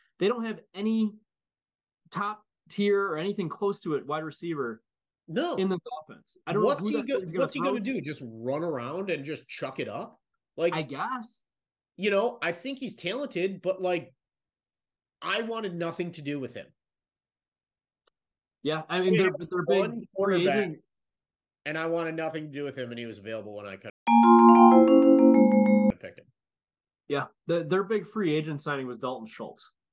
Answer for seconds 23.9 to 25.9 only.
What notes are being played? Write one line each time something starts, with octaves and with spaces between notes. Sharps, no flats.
A#3 G#5
F4 C6
A#3 C6
F5
A#3 G5
E4 C5
C#4
C#4
A#3
G#3
G#3
G#3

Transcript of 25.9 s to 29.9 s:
have picked him. Yeah, the, their big free agent signing was Dalton Schultz,